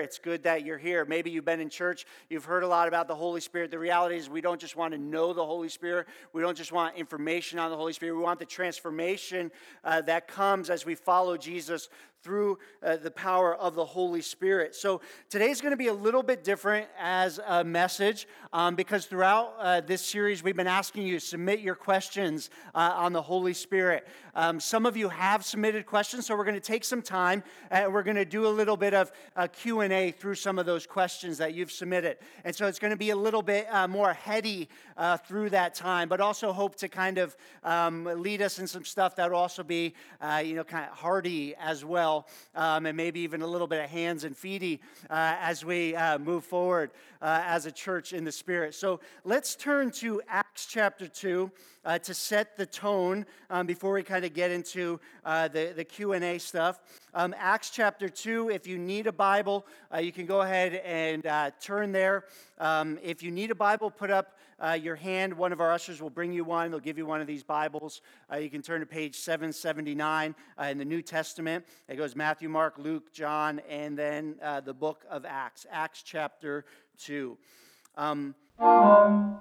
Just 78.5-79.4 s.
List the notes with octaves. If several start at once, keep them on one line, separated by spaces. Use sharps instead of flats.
A#3 D4 F4
G3 G#3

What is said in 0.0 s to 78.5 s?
It's good that you're here. Maybe you've been in church, you've heard a lot about the Holy Spirit. The reality is, we don't just want to know the Holy Spirit, we don't just want information on the Holy Spirit, we want the transformation that comes as we follow Jesus through uh, the power of the Holy Spirit. So today's going to be a little bit different as a message um, because throughout uh, this series, we've been asking you to submit your questions uh, on the Holy Spirit. Um, some of you have submitted questions, so we're going to take some time and we're going to do a little bit of Q&A through some of those questions that you've submitted. And so it's going to be a little bit uh, more heady uh, through that time, but also hope to kind of um, lead us in some stuff that will also be, uh, you know, kind of hearty as well well, um, and maybe even a little bit of hands and feety uh, as we uh, move forward uh, as a church in the Spirit. So let's turn to Acts chapter 2 uh, to set the tone um, before we kind of get into uh, the, the Q&A stuff. Um, Acts chapter 2, if you need a Bible, uh, you can go ahead and turn there. Um, if you need a Bible, put up your hand. One of our ushers will bring you one. They'll give you one of these Bibles. you can turn to page 779 in the New Testament. It goes Matthew, Mark, Luke, John, and then uh, the book of Acts, Acts chapter 2. Um,